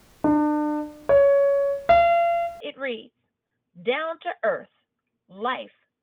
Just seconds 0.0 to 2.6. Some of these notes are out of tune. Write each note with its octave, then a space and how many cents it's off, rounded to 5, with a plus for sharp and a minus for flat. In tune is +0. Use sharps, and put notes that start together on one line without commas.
D4 +35
C#5 +15
F5 -40